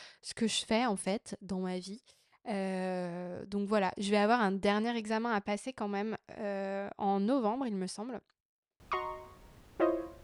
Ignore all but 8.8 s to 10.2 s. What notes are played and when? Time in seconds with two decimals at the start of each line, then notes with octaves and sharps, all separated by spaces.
8.92 F#4 D#5 A#5 C6 C#6
9.80 E4 F4 C5 C#5 D#5